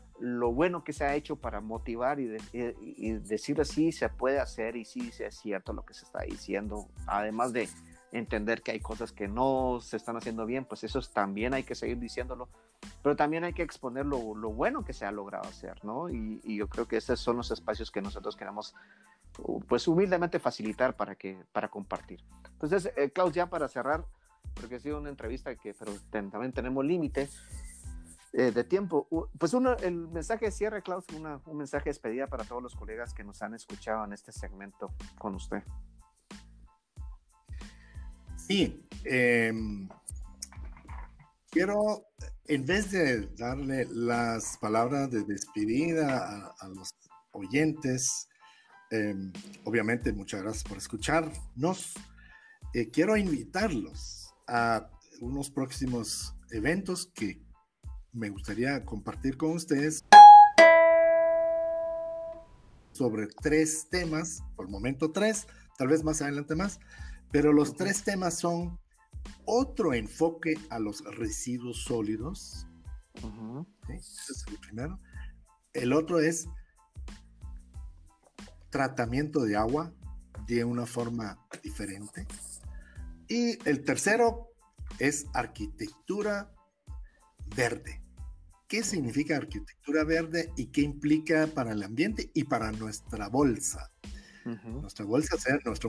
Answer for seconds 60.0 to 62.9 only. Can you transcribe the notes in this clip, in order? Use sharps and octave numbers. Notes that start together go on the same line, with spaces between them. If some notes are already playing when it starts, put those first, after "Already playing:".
G#5
E4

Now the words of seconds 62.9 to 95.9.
sobre tres temas, por el momento tres, tal vez más adelante más, pero los tres temas son otro enfoque a los residuos sólidos. Ese es el primero. El otro es tratamiento de agua de una forma diferente. Y el tercero es arquitectura verde. ¿Qué significa arquitectura verde y qué implica para el ambiente y para nuestra bolsa? Nuestra bolsa sea nuestro